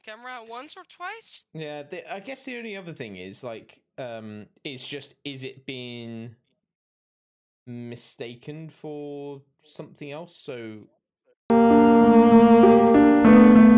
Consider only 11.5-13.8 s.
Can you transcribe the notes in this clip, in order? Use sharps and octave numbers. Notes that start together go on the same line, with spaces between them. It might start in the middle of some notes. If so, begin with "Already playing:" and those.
Already playing: A#3 G4
D4
A3
A3
G4
D4
A3 B3
A3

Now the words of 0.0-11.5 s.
camera once or twice. Yeah, the, I guess the only other thing is like, um, it's just is it being mistaken for something else? So,